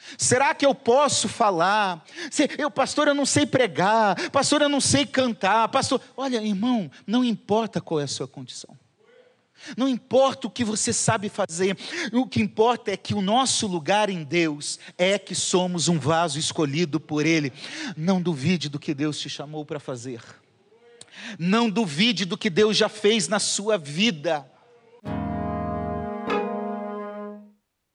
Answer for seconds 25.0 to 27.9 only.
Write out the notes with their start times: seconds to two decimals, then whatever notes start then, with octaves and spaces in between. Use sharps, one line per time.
25.05 E2 G#2 C#3 G#3 A#3
26.27 C#3 G3 G#4 A#4 B4